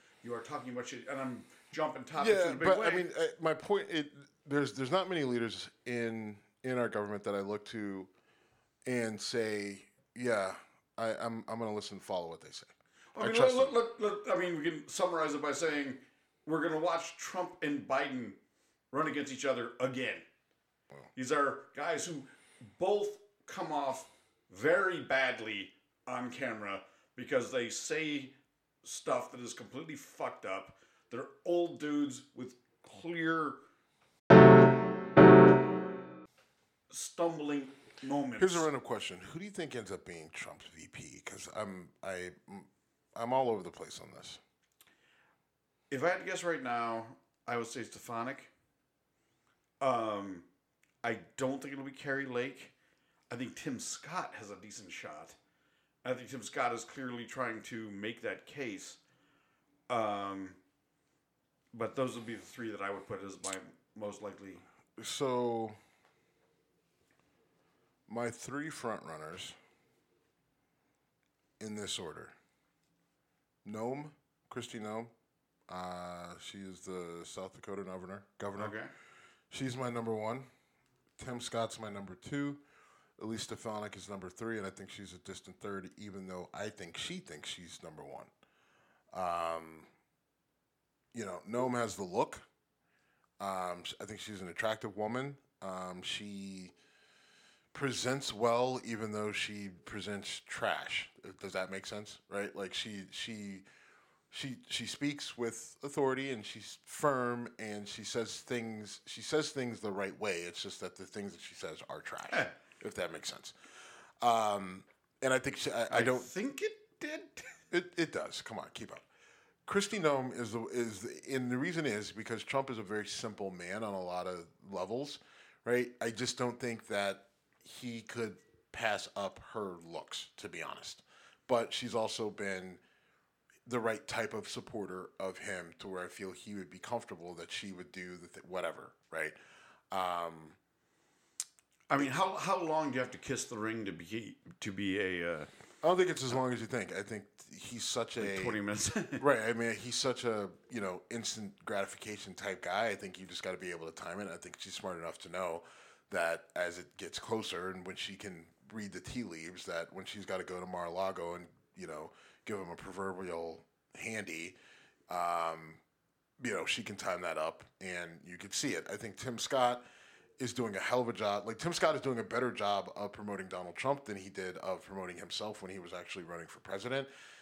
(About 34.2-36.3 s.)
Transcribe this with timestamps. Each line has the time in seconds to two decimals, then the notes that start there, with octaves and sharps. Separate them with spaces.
34.30 C3 D#3 F#3 A3
35.17 C3 D#3 F#3 A3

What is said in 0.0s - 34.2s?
You are talking about shit, and I'm jumping topics yeah in a big but way. i mean uh, my point it there's there's not many leaders in in our government that i look to and say yeah I, i'm i'm gonna listen and follow what they say I mean, trust let, let, let, let- I mean, we can summarize it by saying we're going to watch Trump and Biden run against each other again. These are guys who both come off very badly on camera because they say stuff that is completely fucked up. They're old dudes with clear